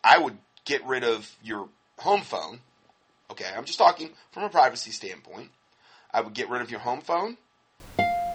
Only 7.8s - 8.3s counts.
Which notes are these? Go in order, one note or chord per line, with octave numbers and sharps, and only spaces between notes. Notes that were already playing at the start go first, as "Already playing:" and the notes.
F5